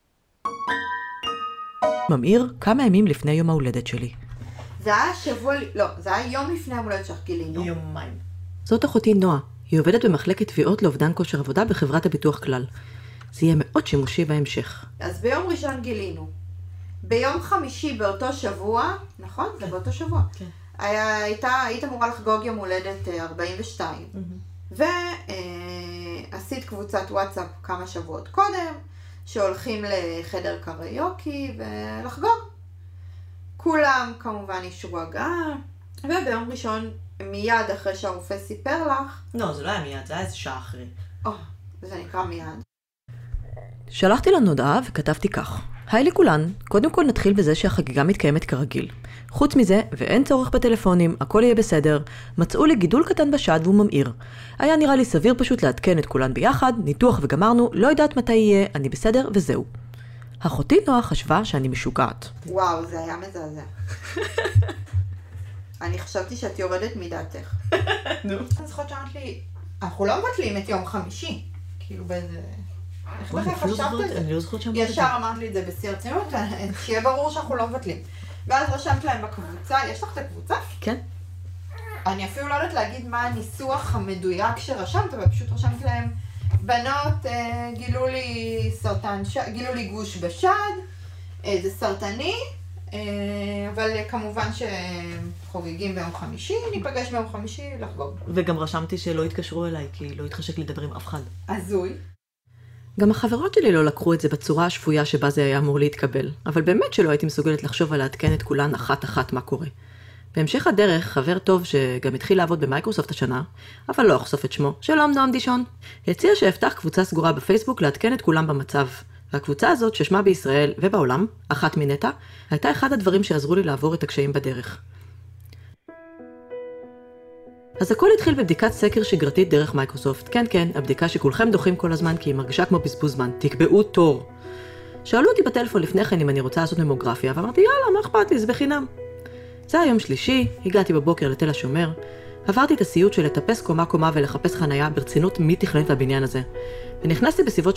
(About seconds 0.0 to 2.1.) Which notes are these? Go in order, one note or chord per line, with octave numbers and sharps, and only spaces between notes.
C#6
B5 G6 A6 A#6
D#6 F7
D#5 F#5 B5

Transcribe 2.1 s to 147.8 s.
ממאיר כמה ימים לפני יום ההולדת שלי. זה היה שבוע, לא, זה היה יום לפני יום הולדת שלך גילינו. יומיים. זאת אחותי נועה, היא עובדת במחלקת תביעות לאובדן כושר עבודה בחברת הביטוח כלל. זה יהיה מאוד שימושי בהמשך. אז ביום ראשון גילינו. ביום חמישי באותו שבוע, נכון? זה באותו שבוע. כן. היה, הייתה, היית אמורה לחגוג יום הולדת אה, 42. ועשית קבוצת וואטסאפ כמה שבועות קודם, שהולכים לחדר קריוקי ולחגוג. כולם כמובן אישרו הגעה, וביום ראשון, מיד אחרי שהרופא סיפר לך, לא, זה לא היה מיד, זה היה איזה שעה אחרי. או, זה נקרא מיד. שלחתי לנו הודעה וכתבתי כך: היי לכולן, קודם כל נתחיל בזה שהחגיגה מתקיימת כרגיל. חוץ מזה, ואין צורך בטלפונים, הכל יהיה בסדר, מצאו לי גידול קטן בשד והוא ממאיר. היה נראה לי סביר פשוט לעדכן את כולן ביחד, ניתוח וגמרנו, לא יודעת מתי יהיה, אני בסדר וזהו. אחותי נועה חשבה שאני משוגעת. וואו, זה היה מזעזע. אני חשבתי שאת יורדת מדעתך. נו. אני זוכרת שאמרת לי, אנחנו לא מבטלים את יום חמישי. כאילו באיזה... איך בכלל אפילו חשבת על זה? אני לא זוכרת שאמרת את זה. ישר אמרת לי את זה בשיא הרצינות, שיהיה ברור שאנחנו לא מבטלים. ואז רשמת להם בקבוצה, יש לך את הקבוצה? כן? אני אפילו לא יודעת להגיד מה הניסוח המדויק שרשמת, אבל פשוט רשמת להם, בנות, אה, גילו לי סרטן, ש... גילו לי גוש בשד, אה, זה סרטני, אה, אבל כמובן שחוגגים ביום חמישי, ניפגש ביום חמישי לחגוג. וגם רשמתי שלא יתקשרו אליי, כי לא התחשק לי לדבר עם אף אחד. הזוי. גם החברות שלי לא לקחו את זה בצורה השפויה שבה זה היה אמור להתקבל, אבל באמת שלא הייתי מסוגלת לחשוב על לעדכן את כולן אחת-אחת מה קורה. בהמשך הדרך, חבר טוב שגם התחיל לעבוד במייקרוסופט השנה, אבל לא אחשוף את שמו, שלום נועם דישון, הציע שאפתח קבוצה סגורה בפייסבוק לעדכן את כולם במצב. והקבוצה הזאת, ששמה בישראל ובעולם, אחת מנטע, הייתה אחד הדברים שעזרו לי לעבור את הקשיים בדרך. אז הכל התחיל בבדיקת סקר שגרתית דרך מייקרוסופט. כן, כן, הבדיקה שכולכם דוחים כל הזמן כי היא מרגישה כמו בזבוז זמן. תקבעו תור. שאלו אותי בטלפון לפני כן אם אני רוצה לעשות ממוגרפיה, ואמרתי, יאללה, מה אכפת לי, זה בחינם. זה היה יום שלישי, הגעתי בבוקר לתל השומר, עברתי את הסיוט של לטפס קומה-קומה ולחפש חנייה ברצינות מי תכנן את הבניין הזה, ונכנסתי בסביבות